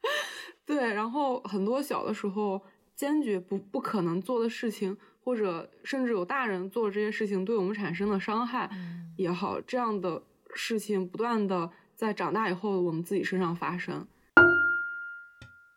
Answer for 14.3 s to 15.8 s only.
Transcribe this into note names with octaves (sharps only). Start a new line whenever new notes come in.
F6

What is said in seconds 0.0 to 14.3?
对，然后很多小的时候坚决不不可能做的事情。或者甚至有大人做这些事情对我们产生的伤害也好，这样的事情不断的在长大以后我们自己身上发生。